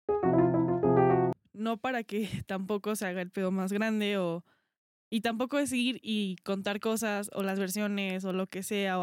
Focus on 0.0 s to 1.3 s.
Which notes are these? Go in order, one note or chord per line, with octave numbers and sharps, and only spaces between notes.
G#4
C3 F3 F#4
E4
F4
E4
F4
C3 F3 G#4
G4
F#4